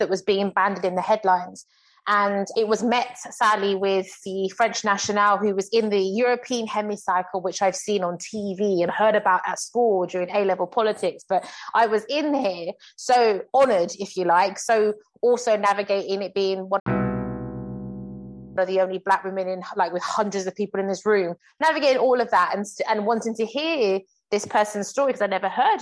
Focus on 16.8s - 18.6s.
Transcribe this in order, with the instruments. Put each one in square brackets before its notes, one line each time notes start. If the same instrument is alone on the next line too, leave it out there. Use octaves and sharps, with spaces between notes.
[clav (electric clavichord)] C2 B2 E5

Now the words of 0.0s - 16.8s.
that was being banded in the headlines. And it was met, sadly, with the French National, who was in the European hemicycle, which I've seen on TV and heard about at school during A level politics. But I was in here, so honored, if you like. So also navigating it being one